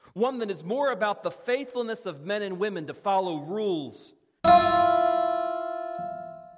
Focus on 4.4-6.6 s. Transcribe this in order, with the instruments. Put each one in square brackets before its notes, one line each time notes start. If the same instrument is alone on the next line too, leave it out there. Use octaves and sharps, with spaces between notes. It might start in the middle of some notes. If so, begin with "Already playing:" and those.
[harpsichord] E4 F4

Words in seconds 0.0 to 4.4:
One that is more about the faithfulness of men and women to follow rules